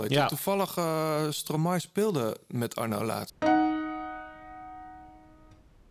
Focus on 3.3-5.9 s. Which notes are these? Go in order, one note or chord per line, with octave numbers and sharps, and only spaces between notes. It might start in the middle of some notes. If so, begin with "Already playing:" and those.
D#4 F#5